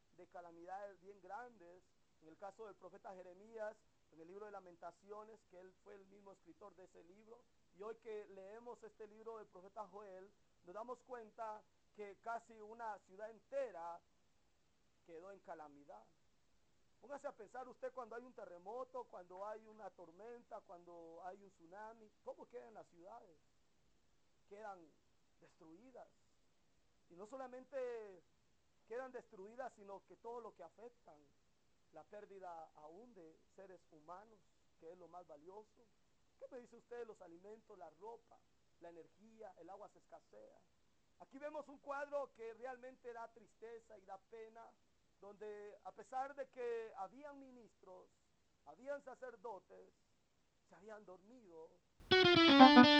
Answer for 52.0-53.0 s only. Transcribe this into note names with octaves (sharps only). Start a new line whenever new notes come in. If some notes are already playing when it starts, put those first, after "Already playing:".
F#4
F4
E4
C#4
C4 D4
B3
D4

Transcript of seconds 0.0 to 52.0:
de calamidades bien grandes. En el caso del profeta Jeremías, en el libro de lamentaciones, que él fue el mismo escritor de ese libro. Y hoy que leemos este libro del profeta Joel, nos damos cuenta que casi una ciudad entera quedó en calamidad. Póngase a pensar usted cuando hay un terremoto, cuando hay una tormenta, cuando hay un tsunami, ¿cómo quedan las ciudades? Destruidas. Y no solamente quedan destruidas, sino que todo lo que afectan. la pérdida aún de seres humanos, que es lo más valioso. ¿Qué me dice usted los alimentos, la ropa, la energía, el agua se escasea? Aquí vemos un cuadro que realmente da tristeza y da pena, donde a pesar de que habían ministros, habían sacerdotes, se habían dormido